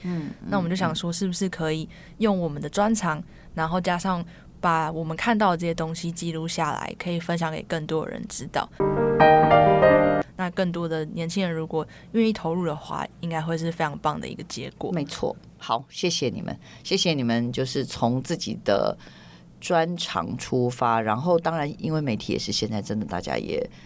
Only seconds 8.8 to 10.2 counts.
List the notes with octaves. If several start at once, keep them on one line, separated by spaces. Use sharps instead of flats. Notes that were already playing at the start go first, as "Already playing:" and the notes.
Already playing: D3 G3 D#4
A#3
D#3 D#5 G5
D#3
D5 F5
G3
C5 D#5
D4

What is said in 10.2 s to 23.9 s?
那更多的年轻人如果愿意投入的话，应该会是非常棒的一个结果。没错，好，谢谢你们，谢谢你们，就是从自己的专长出发，然后当然，因为媒体也是现在真的大家也